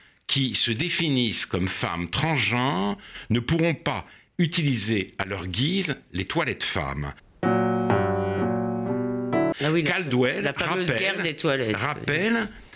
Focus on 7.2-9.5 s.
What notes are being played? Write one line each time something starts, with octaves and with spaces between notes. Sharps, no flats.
A#2 F#3
G2 F#3
A#2 F#3
B2 G3
D3 F#3 E4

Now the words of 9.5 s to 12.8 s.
Ah Caldwell rappelle, rappelle